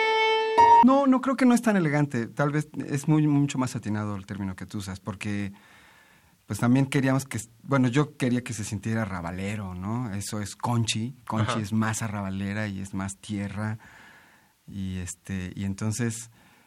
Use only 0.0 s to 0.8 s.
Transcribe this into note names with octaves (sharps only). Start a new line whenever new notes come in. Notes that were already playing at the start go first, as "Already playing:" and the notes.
Already playing: A4
A#5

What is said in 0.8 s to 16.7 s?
No, no creo que no es tan elegante. Tal vez es muy, mucho más atinado el término que tú usas, porque pues también queríamos que, bueno, yo quería que se sintiera rabalero, ¿no? Eso es Conchi, Conchi es más arrabalera y es más tierra y este y entonces